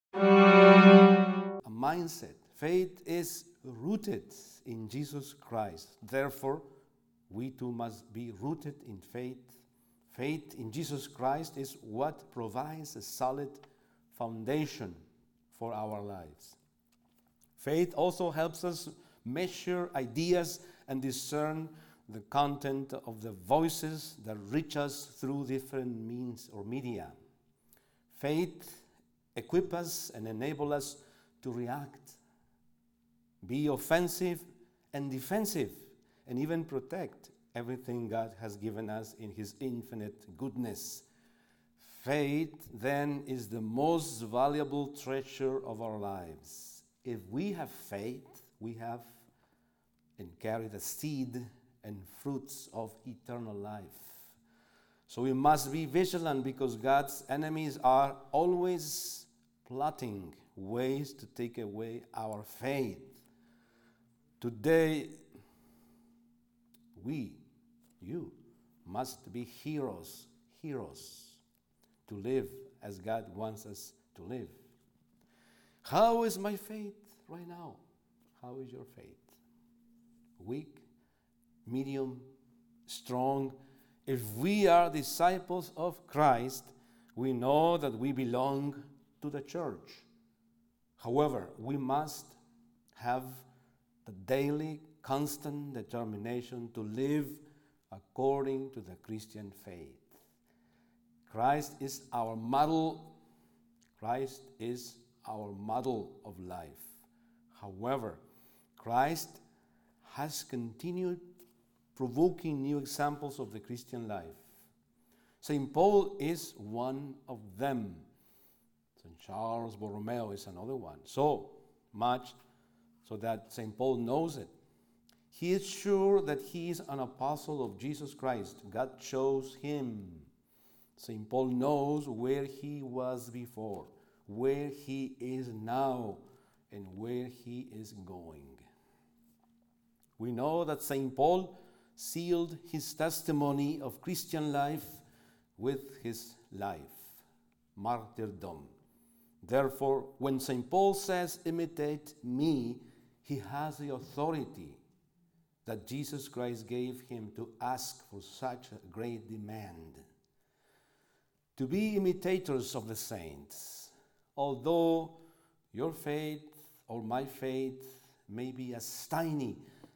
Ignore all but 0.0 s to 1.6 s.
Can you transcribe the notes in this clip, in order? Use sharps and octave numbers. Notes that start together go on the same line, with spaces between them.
F#3 G3 F#4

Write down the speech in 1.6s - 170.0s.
a mindset. Faith is rooted in Jesus Christ. Therefore, we too must be rooted in faith. Faith in Jesus Christ is what provides a solid foundation for our lives. Faith also helps us measure ideas and discern the content of the voices that reach us through different means or media. Faith equips us and enables us to react, be offensive and defensive, and even protect everything God has given us in His infinite goodness. Faith, then, is the most valuable treasure of our lives. If we have faith, we have and carry the seed and fruits of eternal life. So we must be vigilant because God's enemies are always plotting ways to take away our faith. Today, we, you, must be heroes, heroes, to live as God wants us to live. How is my faith right now? How is your faith? Weak, medium, strong. If we are disciples of Christ, we know that we belong to the church. However, we must have the daily, constant determination to live according to the Christian faith. Christ is our model. Christ is our model of life. However, Christ has continued provoking new examples of the Christian life. St. Paul is one of them. St. Charles Borromeo is another one. So much so that St. Paul knows it. He is sure that he is an apostle of Jesus Christ. God chose him. St. Paul knows where he was before, where he is now, and where he is going. We know that St. Paul sealed his testimony of Christian life with his life, martyrdom. Therefore, when St. Paul says, Imitate me, he has the authority that Jesus Christ gave him to ask for such a great demand. To be imitators of the saints, although your faith or my faith may be as tiny